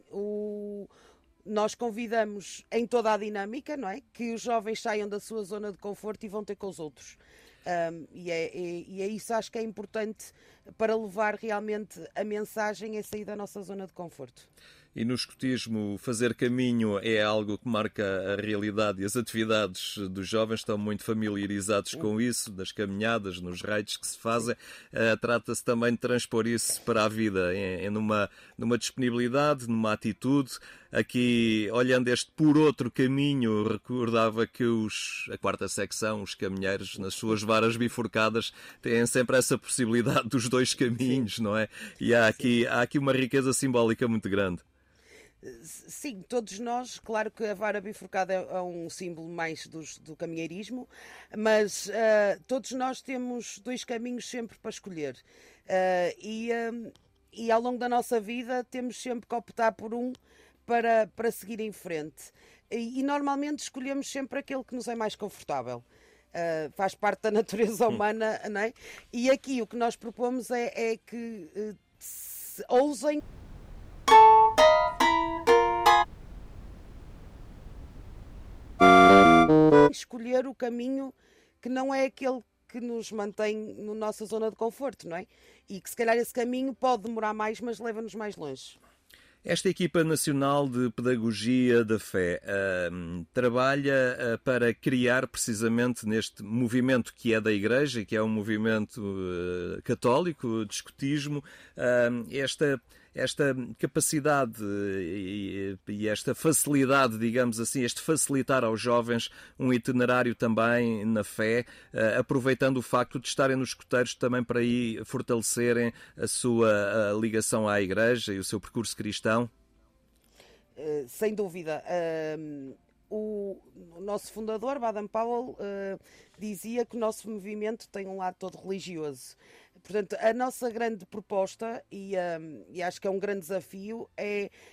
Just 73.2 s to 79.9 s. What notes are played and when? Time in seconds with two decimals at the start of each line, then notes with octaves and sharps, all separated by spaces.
74.08 A4 C#6
74.58 D#5 F5 A#5 B5
75.00 E4 A#5 B5
75.47 F4 A#4
75.86 F4 G#5 B5 D#6
78.81 F#2 F5 D6
79.09 G2
79.24 E2
79.48 D#3
79.72 D3 B4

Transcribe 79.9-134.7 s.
escolher o caminho que não é aquele que nos mantém na nossa zona de conforto, não é? E que se calhar esse caminho pode demorar mais, mas leva-nos mais longe. Esta equipa nacional de pedagogia da fé uh, trabalha uh, para criar precisamente neste movimento que é da Igreja, que é um movimento uh, católico de escotismo, esta esta capacidade e, e, esta facilidade, digamos assim, este facilitar aos jovens um itinerário também na fé, uh, aproveitando o facto de estarem nos escuteiros também para aí fortalecerem a sua a ligação à Igreja e o seu percurso cristão? Uh, sem dúvida. O, nosso fundador, Baden Powell, dizia que o nosso movimento tem um lado todo religioso. Portanto, a nossa grande proposta, e, um, e acho que é um grande desafio, é